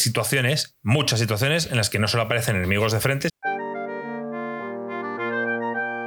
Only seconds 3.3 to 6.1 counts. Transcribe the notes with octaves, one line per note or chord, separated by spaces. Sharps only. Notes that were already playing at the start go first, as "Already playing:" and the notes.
D3 G3 A#3 G5
A#5
F5
A#4
D3 A#3
F4
A#2 G3 A#3
F4
D4
A#2 A#3 F4
C5
G5
A#5
A#2 A#3 G5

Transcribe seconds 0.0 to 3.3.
situaciones, muchas situaciones, en las que no solo aparecen enemigos de frente,